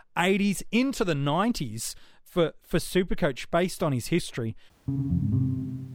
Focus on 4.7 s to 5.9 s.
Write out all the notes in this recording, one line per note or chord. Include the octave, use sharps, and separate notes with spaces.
C#3
C#3
F2
G#2
C3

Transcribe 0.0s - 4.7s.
80s into the 90s for, for Supercoach based on his history.